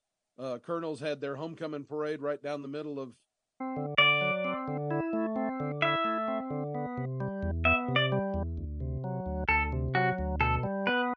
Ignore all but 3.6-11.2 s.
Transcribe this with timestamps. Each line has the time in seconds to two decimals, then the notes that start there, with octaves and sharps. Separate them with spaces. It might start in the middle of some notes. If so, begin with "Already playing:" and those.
Already playing: C4
3.76 D3
3.98 D3 D5
4.21 F#3
4.45 C4
4.68 D3
4.91 E4
5.13 A3
5.36 C4
5.60 D3
5.82 E4 E5
6.05 A3
6.28 C4
6.50 D3
6.75 B3
6.98 C3
7.20 G3
7.43 E2
7.65 B3 E5
7.88 C3
7.96 D5
8.12 G3
8.34 E2
8.57 D2
8.80 C3
9.04 F#3
9.26 D2
9.49 D2 A4
9.72 C3
9.95 F#3 F#4
10.18 D2
10.40 B2 A4
10.63 G3
10.87 B3 B4